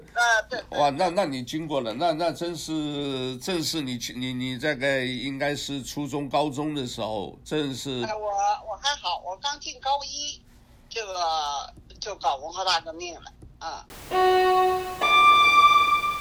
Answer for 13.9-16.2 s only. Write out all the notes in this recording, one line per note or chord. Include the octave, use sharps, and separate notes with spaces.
F#4
D6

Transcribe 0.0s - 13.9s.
啊，对。哇，那那你经过了，那那真是正是你你你大概应该是初中高中的时候，正是。哎，我我还好，我刚进高一，这个就搞文化大革命了啊。